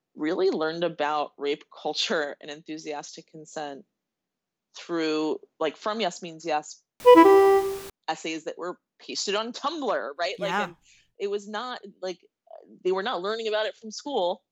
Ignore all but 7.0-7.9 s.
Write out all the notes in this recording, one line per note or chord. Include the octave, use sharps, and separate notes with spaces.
B4
E4
G4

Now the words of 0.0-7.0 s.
really learned about rape culture and enthusiastic consent through like from Yes Means Yes